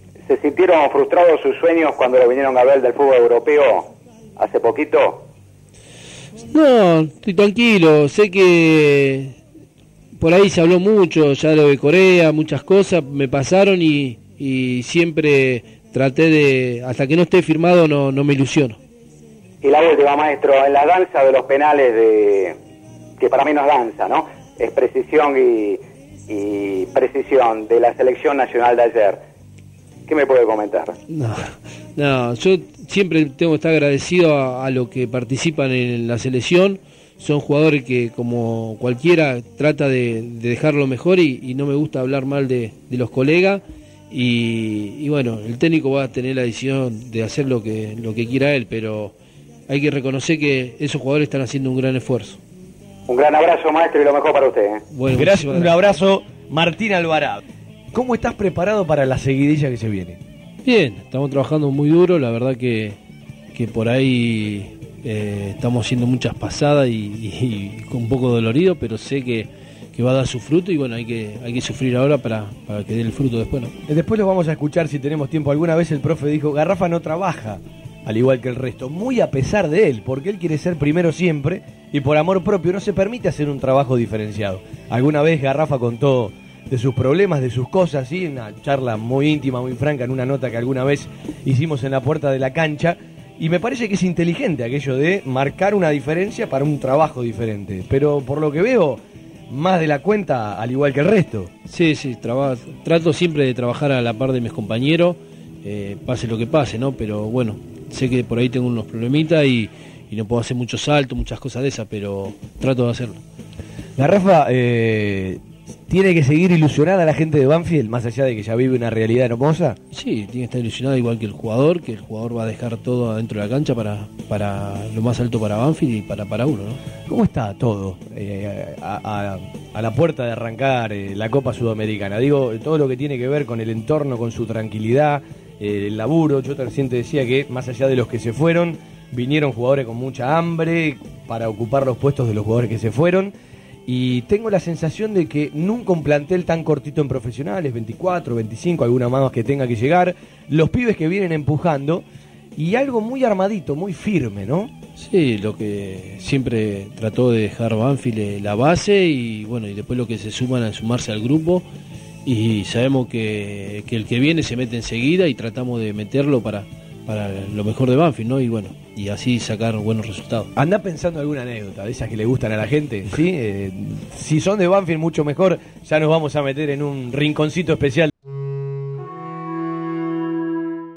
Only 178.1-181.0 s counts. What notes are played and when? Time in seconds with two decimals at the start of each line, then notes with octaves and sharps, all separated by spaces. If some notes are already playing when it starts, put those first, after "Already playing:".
178.25 C#3
178.98 E3 F#4
179.43 E4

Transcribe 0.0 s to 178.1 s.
¿Se sintieron frustrados sus sueños cuando le vinieron a ver del fútbol europeo hace poquito? No, estoy tranquilo. Sé que por ahí se habló mucho, ya lo de Corea, muchas cosas me pasaron y, y siempre traté de, hasta que no esté firmado, no, no me ilusiono. Y la última, maestro, en la danza de los penales de que para mí no es danza, ¿no? Es precisión y, y precisión de la selección nacional de ayer. ¿Qué me puede comentar? No, no, yo siempre tengo que estar agradecido a, a los que participan en la selección. Son jugadores que, como cualquiera, trata de, de dejarlo mejor y, y no me gusta hablar mal de, de los colegas. Y, y bueno, el técnico va a tener la decisión de hacer lo que, lo que quiera él, pero hay que reconocer que esos jugadores están haciendo un gran esfuerzo. Un gran abrazo, maestro, y lo mejor para usted. ¿eh? Bueno, Gracias, un abrazo, Martín Alvarado. ¿Cómo estás preparado para la seguidilla que se viene? Bien, estamos trabajando muy duro, la verdad que, que por ahí eh, estamos haciendo muchas pasadas y, y- y con un poco dolorido, pero sé que, que va a dar su fruto y bueno, hay que, hay que sufrir ahora para, para que dé el fruto después, ¿no? Eh, Después lo vamos a escuchar si tenemos tiempo. Alguna vez el profe dijo, Garrafa no trabaja, al igual que el resto, muy a pesar de él, porque él quiere ser primero siempre y por amor propio no se permite hacer un trabajo diferenciado. Alguna vez Garrafa contó de sus problemas, de sus cosas, ¿sí? una charla muy íntima, muy franca, en una nota que alguna vez hicimos en la puerta de la cancha. Y me parece que es inteligente aquello de marcar una diferencia para un trabajo diferente. Pero por lo que veo, más de la cuenta, al igual que el resto. Sí, sí, traba- trato siempre de trabajar a la par de mis compañeros, eh, pase lo que pase, ¿no? Pero bueno, sé que por ahí tengo unos problemitas y, y no puedo hacer muchos saltos, muchas cosas de esas, pero trato de hacerlo. Garrafa, eh, ¿Tiene que seguir ilusionada la gente de Banfield, más allá de que ya vive una realidad hermosa? Sí, tiene que estar ilusionado igual que el jugador, que el jugador va a dejar todo adentro de la cancha para, para lo más alto para Banfield y para, para uno, ¿no? ¿Cómo está todo eh, a, a- a la puerta de arrancar eh, la Copa Sudamericana? Digo, todo lo que tiene que ver con el entorno, con su tranquilidad, eh, el laburo. Yo recién te decía que más allá de los que se fueron, vinieron jugadores con mucha hambre para ocupar los puestos de los jugadores que se fueron. Y tengo la sensación de que nunca un plantel tan cortito en profesionales, 24, 25, alguna más que tenga que llegar, los pibes que vienen empujando y algo muy armadito, muy firme, ¿no? Sí, lo que siempre trató de dejar Banfield eh, la base y bueno, y después lo que se suman a sumarse al grupo y sabemos que, que el que viene se mete enseguida y tratamos de meterlo para, para lo mejor de Banfield, ¿no? Y bueno, y así sacar buenos resultados. Anda pensando alguna anécdota de esas que le gustan a la gente, ¿sí? Eh, si son de Banfield mucho mejor, ya nos vamos a meter en un rinconcito especial